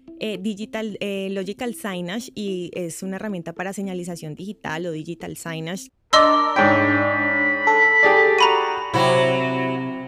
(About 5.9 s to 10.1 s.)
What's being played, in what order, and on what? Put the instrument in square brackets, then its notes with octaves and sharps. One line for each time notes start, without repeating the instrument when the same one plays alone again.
[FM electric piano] D4 D5 [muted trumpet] A#4 [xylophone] D#5 C6 E6
[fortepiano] G#2 C#5 G5 [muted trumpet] B5
[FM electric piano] A4
[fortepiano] G4 G#4 D5
[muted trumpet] F#4 [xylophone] A#5 B5 D#7
[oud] C3 [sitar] F#3 E4